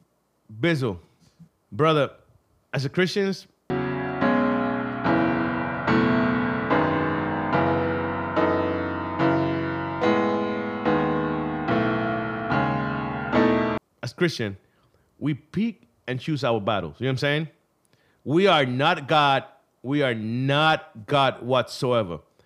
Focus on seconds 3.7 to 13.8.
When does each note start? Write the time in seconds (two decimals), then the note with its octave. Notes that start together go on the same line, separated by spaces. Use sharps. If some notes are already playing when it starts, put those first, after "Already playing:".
Already playing: E2 C#3 F#3 C#4 F#4
4.21 B1 B2 G#3 C#4
5.04 F#1 E2 C#3 E3
5.87 F#1 E2 B2 A3
6.70 G#1 F#2 D#3 G#3 B3
7.53 F#1 F#2 C#3 E3 B3
8.36 F#2 E3 B3 D#4 A4
9.19 F#2 C#3 E3
10.01 A2 G#3 B3
10.85 D#2 D#3 G#3 B3
11.68 B1 A2 E3 A3
12.50 D#2 C#3 G#3
13.33 E2 B2 A3 D#4 A4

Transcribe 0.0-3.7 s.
Bizzle, brother, as a Christians,